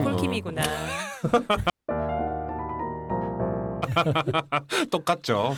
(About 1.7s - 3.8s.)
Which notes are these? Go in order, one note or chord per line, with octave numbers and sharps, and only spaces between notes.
D#2 D#3 D5
E5
F5
D#2 D#3 F#5
F5
D#2 D#3 A5
B5
B5
D#2 D#3 A#5
C2 A#2 F3 A#5
C2 A#2 F3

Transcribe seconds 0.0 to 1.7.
폴킴이구나.